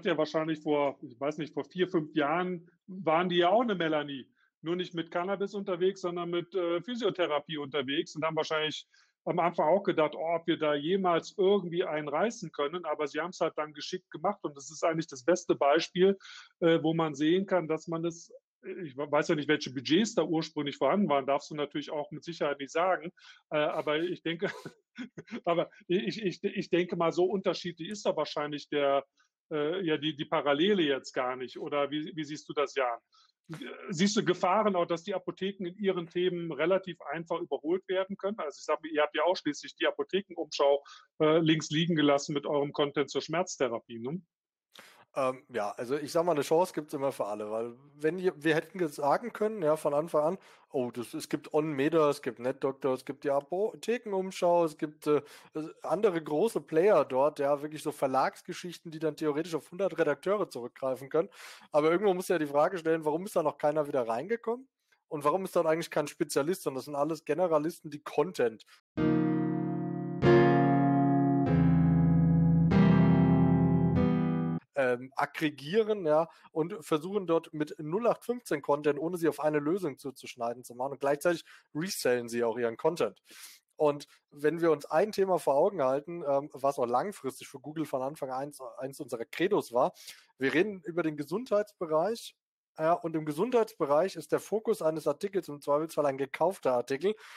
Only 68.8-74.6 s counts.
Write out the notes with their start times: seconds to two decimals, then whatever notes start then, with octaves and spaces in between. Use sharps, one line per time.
68.97 C#3 F3 A#3 D#4
70.22 C#3 F3 A#3 C#4 F4
71.46 E2 C#3 E3 G#3 C4
72.71 F2 C3 E3 G3 A#3
73.96 G2 E3 G3 B3